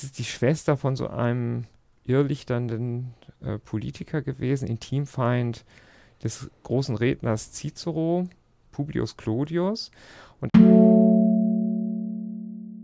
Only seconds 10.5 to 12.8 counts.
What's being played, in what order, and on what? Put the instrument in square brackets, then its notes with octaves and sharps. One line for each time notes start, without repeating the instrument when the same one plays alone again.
[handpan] F#3 A3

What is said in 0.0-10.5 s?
ist die Schwester von so einem irrlichternden äh, Politiker gewesen, Intimfeind des großen Redners Cicero Publius Clodius und